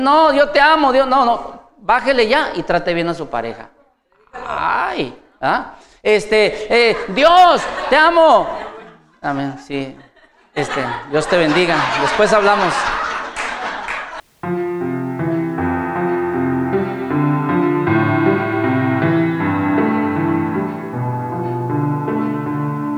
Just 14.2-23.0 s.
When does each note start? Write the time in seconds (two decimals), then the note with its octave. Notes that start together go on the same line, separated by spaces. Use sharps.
14.43 F3
14.81 C3
15.19 E3
15.58 F2
15.95 F3
16.34 C3
16.73 G3
17.10 D3
17.49 F3
17.87 A2
18.26 G3
18.64 C3
19.02 E3
19.40 G2
19.78 A3
20.16 E3
20.55 G3
20.93 B2
21.32 F3
21.69 D3
22.08 A3
22.46 D3